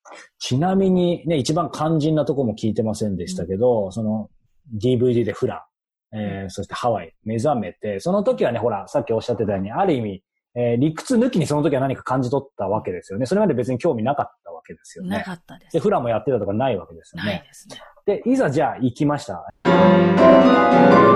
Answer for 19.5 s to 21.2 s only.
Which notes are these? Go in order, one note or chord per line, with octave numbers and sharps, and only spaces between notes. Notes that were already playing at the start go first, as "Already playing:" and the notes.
G2 F3 G3 C#5
F#3 G3 C4 D4 E4 E5
B3 D#6
F5 G#5
C#3 F3 G3 B3 C#4
A2 G#3 G4 D5 C6 D6